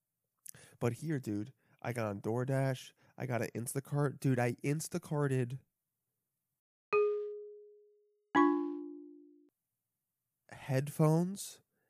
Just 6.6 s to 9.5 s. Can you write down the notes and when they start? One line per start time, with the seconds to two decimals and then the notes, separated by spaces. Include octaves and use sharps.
6.93 G#4
8.35 D4 F4 C#6